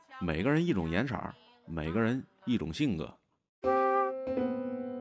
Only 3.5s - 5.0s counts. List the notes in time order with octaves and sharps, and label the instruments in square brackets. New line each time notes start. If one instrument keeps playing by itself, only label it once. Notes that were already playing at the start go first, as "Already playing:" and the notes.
[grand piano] C4 [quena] G4
[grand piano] C4
B3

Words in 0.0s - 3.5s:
每个人一种颜色，每个人一种性格。